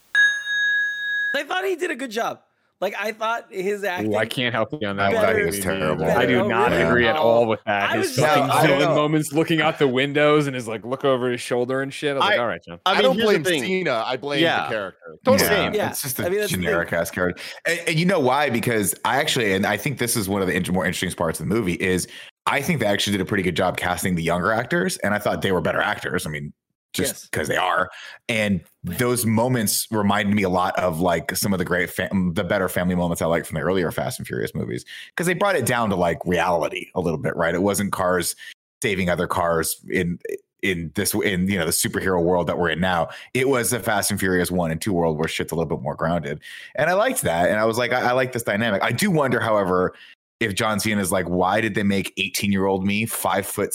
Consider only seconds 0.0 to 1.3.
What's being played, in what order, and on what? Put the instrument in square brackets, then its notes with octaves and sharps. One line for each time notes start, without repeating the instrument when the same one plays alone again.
[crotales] G#6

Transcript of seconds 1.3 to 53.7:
I thought he did a good job. Like I thought his acting. Ooh, I can't help you on that. I thought he was terrible. I do Oh, not really? agree at all with that. I His was fucking just- I villain moments, looking out the windows, and his like look over his shoulder and shit. I was like, all right, John. I I, don't blame the thing. Cena. I blame Yeah. the character. Totally. Yeah, Yeah. it's just a I mean, that's the thing. generic ass character. And, and you know why? Because I actually, and I think this is one of the inter- more interesting parts of the movie is I think they actually did a pretty good job casting the younger actors, and I thought they were better actors. I mean, just Yes. because they are. And those moments reminded me a lot of like some of the great, fam- the better family moments I like from the earlier Fast and Furious movies because they brought it down to like reality a little bit, right? It wasn't cars saving other cars in in this in you know the superhero world that we're in now it was the fast and furious one and two world where shit's a little bit more grounded and i liked that and i was like i, I like this dynamic i do wonder however if john cena is like why did they make 18 year old me five foot